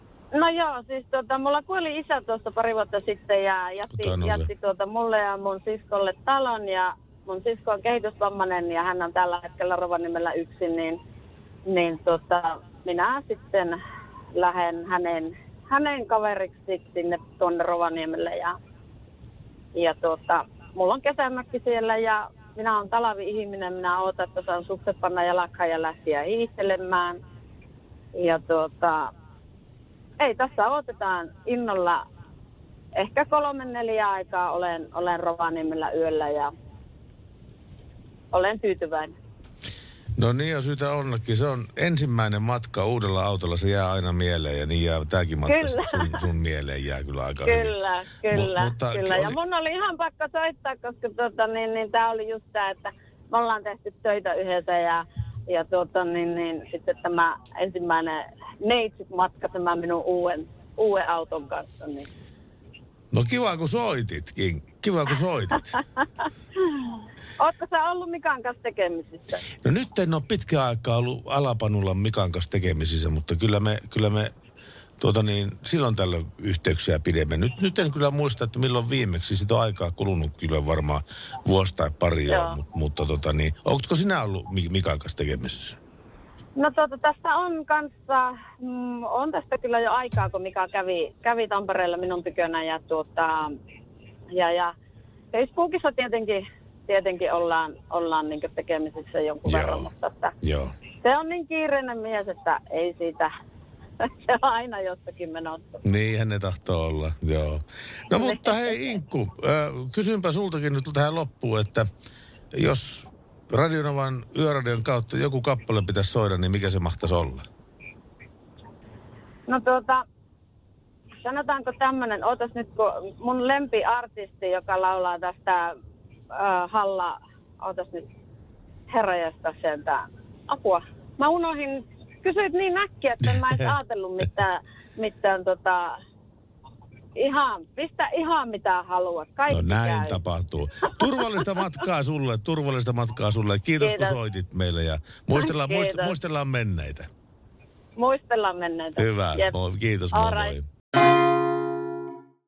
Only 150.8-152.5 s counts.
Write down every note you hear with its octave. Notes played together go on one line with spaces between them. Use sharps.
C#3 F4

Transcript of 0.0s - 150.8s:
No joo, siis tota, mulla kuoli isä tuossa pari vuotta sitten ja jätti, jätti tuota mulle ja mun siskolle talon ja mun sisko on kehitysvammainen ja hän on tällä hetkellä Rovaniemellä yksin, niin, niin tota, minä sitten lähden hänen, hänen kaveriksi sinne tuonne Rovaniemelle ja, ja tuota, mulla on kesämökki siellä ja minä olen talavi-ihminen, minä odotan, että saan sukset panna jalakkaan ja lähteä hiihtelemään. Ja tuota, ei tässä odotetaan innolla. Ehkä kolme neljä aikaa olen, olen Rovaniemellä yöllä ja olen tyytyväinen. No niin on syytä onnekin. Se on ensimmäinen matka uudella autolla, se jää aina mieleen ja niin jää tämäkin matka Kyllä. sun, sun mieleen jää kyllä aika hyvin. Kyllä, kyllä, Mu- mutta kyllä. Ja oli- mun oli ihan pakko soittaa, koska tota, niin, niin, tämä oli just tämä, että me ollaan tehty töitä yhdessä ja, ja tuota, niin, niin, sitten tämä ensimmäinen neitsyt-matka tämä minun uuden, uuden auton kanssa. Niin. No kiva kun soititkin. Kiva kun soitit. Ootko sä ollut Mikan kanssa tekemisissä? No nyt en ole pitkään aikaa ollut Alapanulla Mikan kanssa tekemisissä, mutta kyllä me, kyllä me tuota niin, silloin tällöin yhteyksiä pidemme. Nyt, nyt en kyllä muista, että milloin viimeksi. Sitä on aikaa kulunut kyllä varmaan vuosi tai pari jo, Joo. mutta, mutta tota niin, onko sinä ollut Mi- Mikan kanssa tekemisissä? No tuota, tästä on kanssa, mm, on tästä kyllä jo aikaa, kun Mika kävi, kävi Tampereella minun tykönä ja tuota, ja, ja Facebookissa tietenkin, tietenkin ollaan, ollaan niin tekemisissä jonkun Joo. verran, mutta että Joo. se on niin kiireinen mies, että ei siitä, se on aina jostakin menossa. Niinhän ne tahtoo olla, joo. No mutta hei Inkku, kysynpä sultakin nyt tähän loppuun, että jos Radionovan yöradion kautta joku kappale pitäisi soida, niin mikä se mahtaisi olla? No tuota, sanotaanko tämmöinen, ootas nyt kun mun lempiartisti, joka laulaa tästä äh, Halla, ootas nyt herrajasta sieltä, apua. Mä unohdin, kysyit niin äkkiä, että en mä edes ajatellut mitään, mitään tota, ihan, pistä ihan mitä haluat, kaikki No näin käy. tapahtuu. Turvallista matkaa sulle, turvallista matkaa sulle. Kiitos, Kiitos. kun soitit meille ja muistellaan, muist, muistellaan menneitä. Muistellaan menneitä. Hyvä, moi, kiitos, moi All moi.